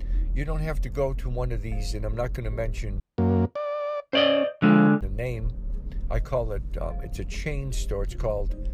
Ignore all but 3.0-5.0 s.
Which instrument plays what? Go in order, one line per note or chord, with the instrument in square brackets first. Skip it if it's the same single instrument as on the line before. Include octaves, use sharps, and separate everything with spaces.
[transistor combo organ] F#2 A#3
D5
[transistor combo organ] C#4 [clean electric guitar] C5 D5 D#5
[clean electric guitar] D3 G#3 [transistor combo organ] F3